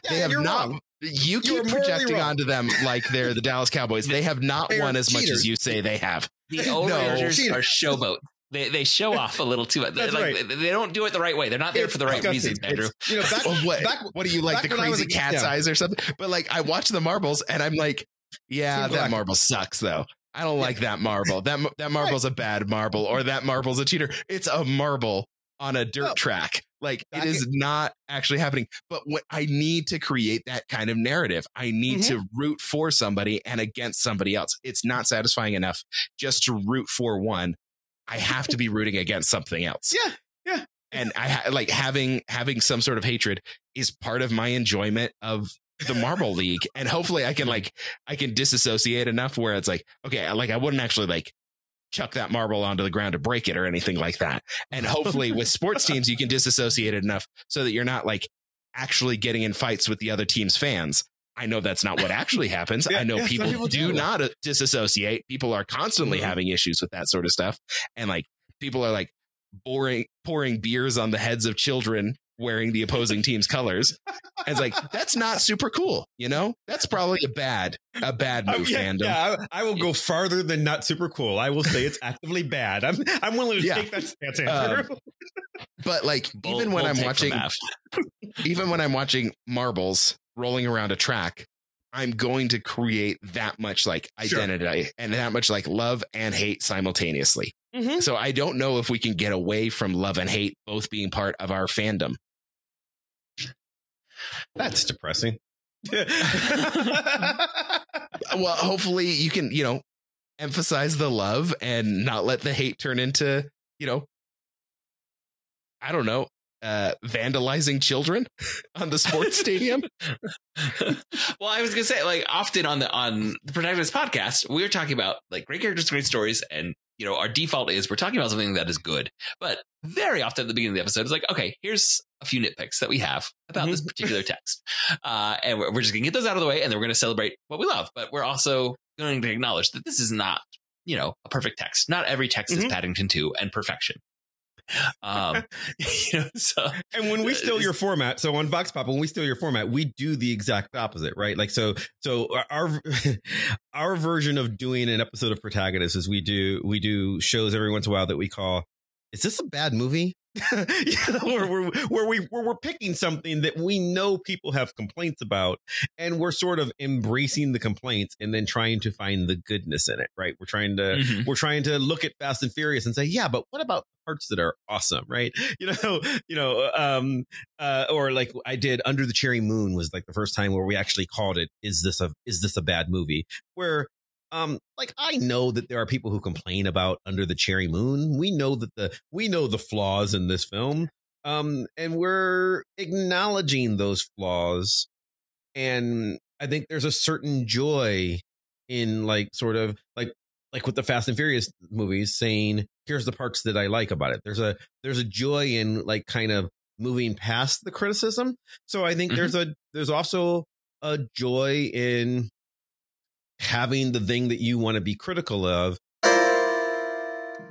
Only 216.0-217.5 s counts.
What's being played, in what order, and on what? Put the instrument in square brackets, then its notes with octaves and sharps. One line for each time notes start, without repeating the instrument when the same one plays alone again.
[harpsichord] E4 F4 A#4 C5 D5 E5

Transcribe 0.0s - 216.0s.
Yeah, they have not. wrong. You keep You're projecting onto them like they're the Dallas Cowboys. They have not They won as much as you say they have. the O No. Rangers are showboat. They they show off a little too much. That's like, right. they, they don't do it the right way. They're not there It's for the right disgusting. reasons, Andrew. It's- you know, back, Well, what, back what do you like the when I was crazy a- cat's yeah. eyes or something? But like I watch the marbles and I'm like, yeah, Team that black. marble sucks though. I don't like that marble. That that marble's a bad marble, or that marble's a cheater. It's a marble on a dirt No. track. Like it is not actually happening. But what I need to create that kind of narrative. I need Mhm. to root for somebody and against somebody else. It's not satisfying enough just to root for one. I have to be rooting against something else. Yeah, yeah. And I ha- like having having some sort of hatred is part of my enjoyment of the Marble League. And hopefully I can like I can disassociate enough where it's like, okay, like I wouldn't actually like chuck that marble onto the ground to break it or anything like that. And hopefully with sports teams you can disassociate it enough so that you're not like actually getting in fights with the other team's fans. I know that's not what actually happens. Yeah, I know yeah, people, people do do. not uh, disassociate. People are constantly Mhm. having issues with that sort of stuff. And like people are like pouring pouring beers on the heads of children wearing the opposing team's colors. And it's like that's not super cool, you know? That's probably a bad a bad Oh, move yeah, fandom. yeah, I, I will go farther than not super cool. I will say it's actively bad. I'm I'm willing to Yeah. take that stance, Um, Andrew. But like Bold- even when I'm watching even when I'm watching marbles rolling around a track, I'm going to create that much like Sure. identity and that much like love and hate simultaneously. Mhm. So I don't know if we can get away from love and hate both being part of our fandom. That's depressing. Well, hopefully you can, you know, emphasize the love and not let the hate turn into, you know, I don't know, uh vandalizing children on the sports stadium. well, I was gonna say, like, often on the on the Protagonist podcast, we're talking about like great characters, great stories, and you know, our default is we're talking about something that is good. But very often at the beginning of the episode, it's like, okay, here's a few nitpicks that we have about this particular text, uh, and we're, we're just gonna get those out of the way, and then we're gonna celebrate what we love. But we're also going to acknowledge that this is not, you know, a perfect text. Not every text is Mhm. Paddington Two and perfection. Um, you know, so And when we steal your format, so on Vox Pop, when we steal your format, we do the exact opposite, right? Like so, so our our version of doing an episode of Protagonist is we do we do shows every once in a while that we call "Is this a bad movie?" know, where, where, where we where we're picking something that we know people have complaints about, and we're sort of embracing the complaints and then trying to find the goodness in it, right? We're trying to Mhm. we're trying to look at Fast and Furious and say, yeah, but what about parts that are awesome, right? You know, you know, um, uh, or like I did Under the Cherry Moon was like the first time where we actually called it, is this a, is this a bad movie? Where, um, like I know that there are people who complain about Under the Cherry Moon. We know that the, we know the flaws in this film. Um, and we're acknowledging those flaws. And I think there's a certain joy in like sort of like like with the Fast and Furious movies saying here's the parts that I like about it. There's a there's a joy in like kind of moving past the criticism. So I think Mhm. there's a there's also a joy in having the thing that you want to be critical of